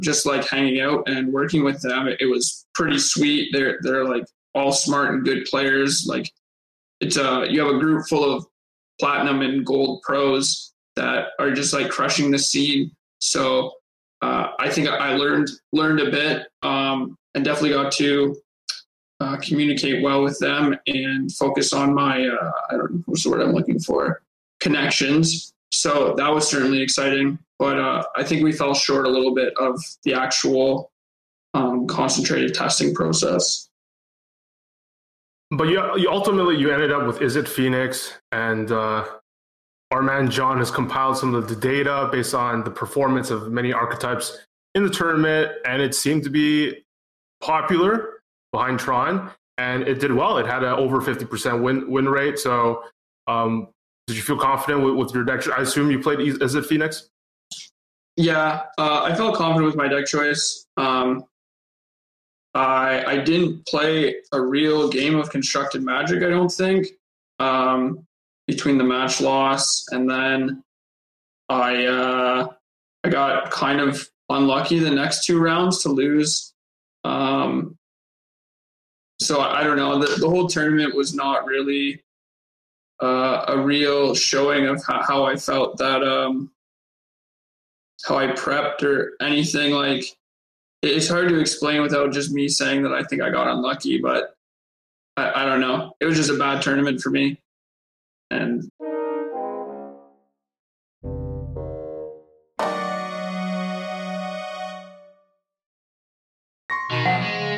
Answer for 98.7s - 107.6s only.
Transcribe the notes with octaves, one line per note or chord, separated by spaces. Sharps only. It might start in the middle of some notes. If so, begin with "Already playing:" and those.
D4 D#4 A#4
G#3 C4 F4 B4 G5
C#2
G1 E2 G2 C3
D#2
D#3 F#3 A3 D5 D#5 F#5 C#6
C6 C#6 A#6
B2 D#3
B1 F3 F#5
G#3
C#3